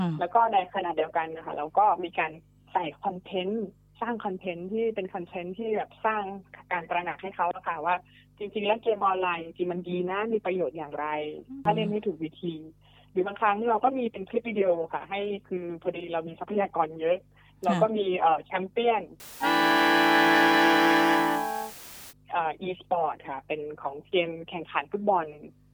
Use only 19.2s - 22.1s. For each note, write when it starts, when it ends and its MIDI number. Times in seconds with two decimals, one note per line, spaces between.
19.43 21.45 52
19.43 21.67 57
19.43 21.45 62
19.43 21.67 79
19.43 21.67 80
19.43 21.45 83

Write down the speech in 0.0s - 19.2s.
แล้วก็ในขณะเดียวกันนะคะ เราก็มีการ ใส่ content สร้าง content ที่เป็น content ที่แบบสร้าง การตระหนักให้เขาค่ะว่าจริง ๆ แล้วเกมออนไลน์จริงมันดีนะมีประโยชน์อย่างไรถ้าเล่นให้ถูกวิธีหรือบางครั้งเราก็มีเป็นคลิปวิดีโอค่ะ ให้คือพอดีเรามีทรัพยากรเยอะเราก็มีเอ่อแชมเปี้ยน